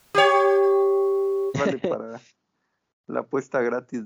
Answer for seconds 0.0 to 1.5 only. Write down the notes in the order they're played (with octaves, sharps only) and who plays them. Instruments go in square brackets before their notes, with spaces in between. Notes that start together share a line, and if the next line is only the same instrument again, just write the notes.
[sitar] G4 C#5